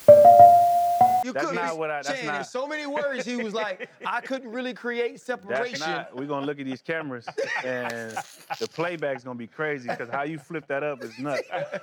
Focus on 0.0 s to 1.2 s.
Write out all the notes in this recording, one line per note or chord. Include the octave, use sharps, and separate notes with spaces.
D5
F5
F5
F#5